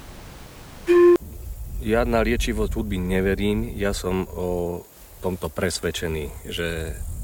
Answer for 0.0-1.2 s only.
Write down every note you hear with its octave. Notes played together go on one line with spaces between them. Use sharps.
F4